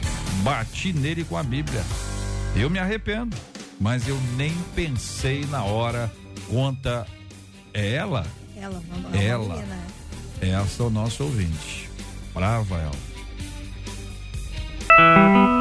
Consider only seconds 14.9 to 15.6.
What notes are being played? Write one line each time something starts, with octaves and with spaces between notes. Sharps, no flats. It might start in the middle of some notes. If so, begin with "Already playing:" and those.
Already playing: E5
E3
G3
B3